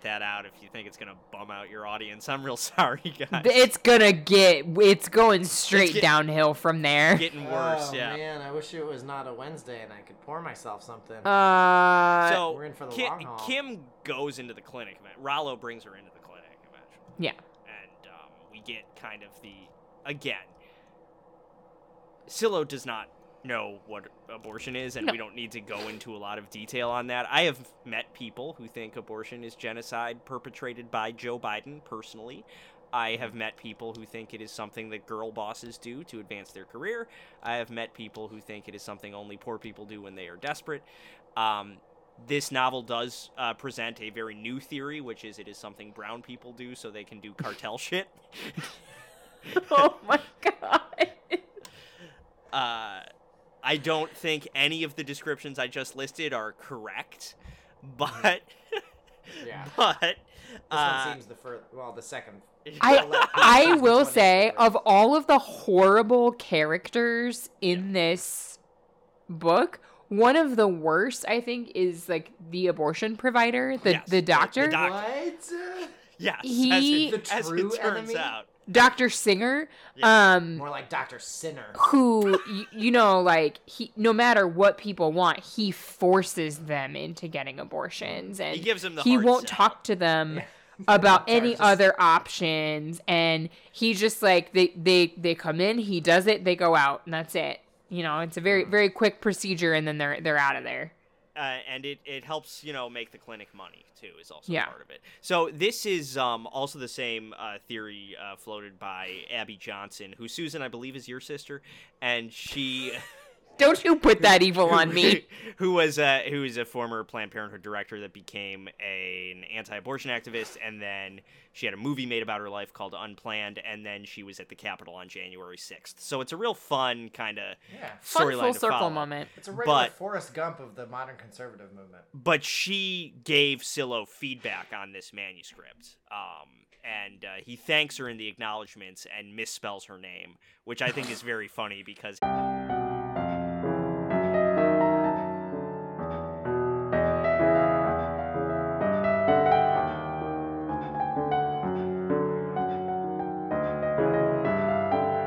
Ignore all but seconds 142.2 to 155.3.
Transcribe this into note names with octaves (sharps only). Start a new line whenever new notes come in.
C2 G5
B2 F#5
F2 F5
C#3 E3
F#2 E5
D#5
D#3 E5
A#5
F#2 A5
D3
E2
B2
E2 D#5
E5
C#3 E3
F5
E2 F#5
F5
C#3 E3
E5
G2 D#5
E5
D3 F#5
F#5
G5
D#2
D#3
D2 G#5
G#5
G5
D3
F#5
F#2
D3
F#2 F#5
F#5
D#3
G5
D2 D#5
D#5
C#3 E3
D#5
G2 E5
F5
D3 G5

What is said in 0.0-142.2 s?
that out if you think it's gonna bum out your audience. I'm real sorry, guys. It's gonna get. It's going straight get- downhill from there. getting worse. oh yeah. man, I wish it was not a Wednesday and I could pour myself something. Uh. So we're in for the Kim, long haul. Kim goes into the clinic. man. Rollo brings her into the clinic eventually, yeah. and um, we get kind of the again. Silo does not know what abortion is, and No. we don't need to go into a lot of detail on that. I have met people who think abortion is genocide perpetrated by Joe Biden personally. I have met people who think it is something that girl bosses do to advance their career. I have met people who think it is something only poor people do when they are desperate. Um, this novel does uh, present a very new theory, which is it is something brown people do so they can do cartel shit. oh my god. Uh, I don't think any of the descriptions I just listed are correct, but yeah. but This uh, one seems the first. Well, the second. I I will say of all of the horrible characters in this book, one of the worst I think is like the abortion provider, the Yes, the the- doctor, the doc- What? Yes, He- as it, The as it true turns enemy? out, Dr. Singer, Yeah. um More like Doctor Sinner. who y- you know like he no matter what people want, he forces them into getting abortions and He gives them the he won't sell. talk to them. about any Charges. other options and he just like they they they come in he does it they go out and that's it you know it's a very very quick procedure and then they're they're out of there uh, and it, it helps you know make the clinic money too is also Yeah. part of it so this is um, also the same uh, theory uh, floated by abby johnson who susan i believe is your sister and she don't you put that evil on me who was a who is a former Planned Parenthood director that became a, an anti-abortion activist, and then she had a movie made about her life called Unplanned, and then she was at the Capitol on January sixth. So it's a real fun kind of Yeah. fun storyline full circle follow. moment It's a regular But- Forrest Gump of the modern conservative movement. But she gave Silo feedback on this manuscript. Um, and uh, he thanks her in the acknowledgments and misspells her name, which I think is very funny because